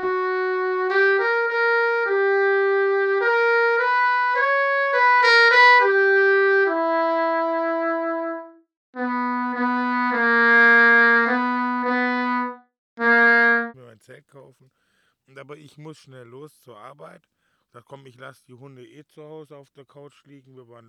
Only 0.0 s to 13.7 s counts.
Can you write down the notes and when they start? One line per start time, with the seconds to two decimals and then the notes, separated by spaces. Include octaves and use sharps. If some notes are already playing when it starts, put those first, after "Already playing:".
Already playing: F#4
0.90 G4
1.19 A#4
1.48 A#4
2.06 G4
3.21 A#4
3.79 B4
4.36 C#5
4.93 B4
5.23 A#4
5.51 B4
5.80 G4
6.66 E4
8.96 B3
9.54 B3
10.12 A#3
11.27 B3
11.85 B3
13.00 A#3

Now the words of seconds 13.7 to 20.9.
mir mein Zelt kaufen. Und aber ich muss schnell los zur Arbeit. Da komm, ich lasse die Hunde eh zu Hause auf der Couch liegen, wir waren